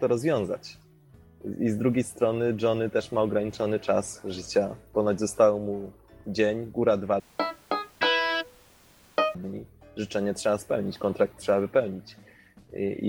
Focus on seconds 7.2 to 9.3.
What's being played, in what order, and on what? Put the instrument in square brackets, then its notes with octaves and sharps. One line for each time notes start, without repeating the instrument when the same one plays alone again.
[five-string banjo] E4
G#4
[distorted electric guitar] E4 [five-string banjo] B4
[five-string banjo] D#5